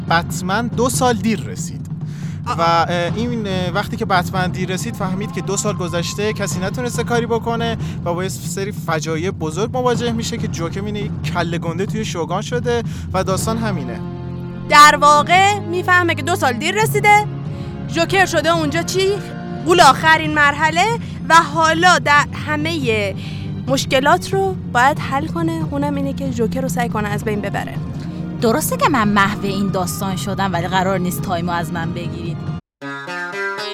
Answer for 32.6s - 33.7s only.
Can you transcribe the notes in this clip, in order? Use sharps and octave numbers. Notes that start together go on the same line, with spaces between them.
C#3
F3
G3
G#3